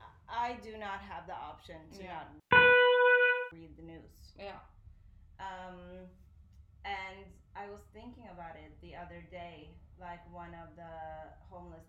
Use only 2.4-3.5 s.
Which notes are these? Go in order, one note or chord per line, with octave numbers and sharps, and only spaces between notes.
B4